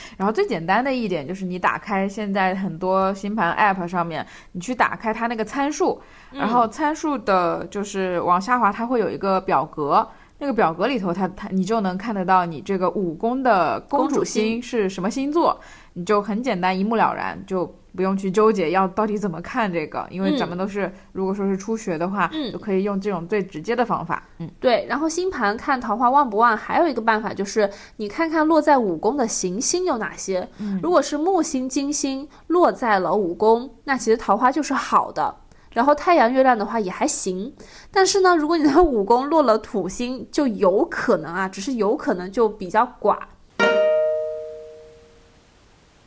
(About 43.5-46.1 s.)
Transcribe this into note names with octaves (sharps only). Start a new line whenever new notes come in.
A#4 D#5